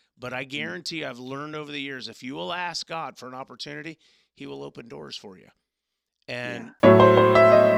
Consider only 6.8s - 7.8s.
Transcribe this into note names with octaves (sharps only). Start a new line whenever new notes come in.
A2 F#3 A3 C#5
C5
C5
E5
D#5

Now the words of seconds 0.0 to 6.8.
But I hmm. guarantee I've learned over the years if you will ask God for an opportunity, He will open doors for you. And Yeah.